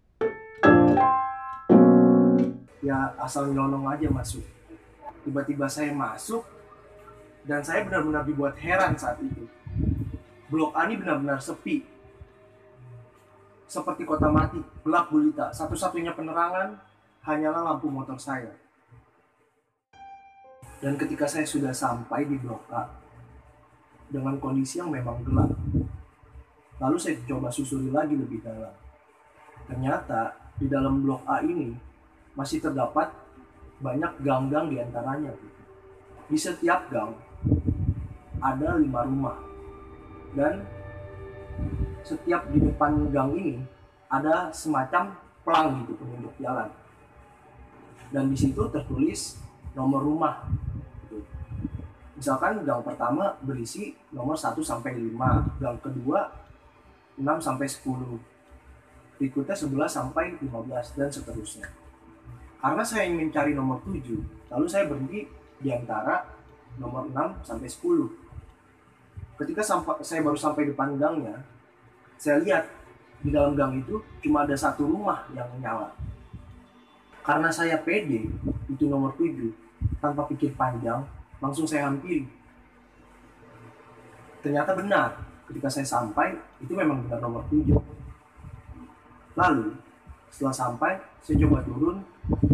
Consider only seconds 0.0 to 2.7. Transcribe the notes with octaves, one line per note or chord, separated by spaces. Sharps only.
A4
F2 A#2 D4 G4 E6 G#6
G5 C6
B2 F#3 A#3 C4 C#4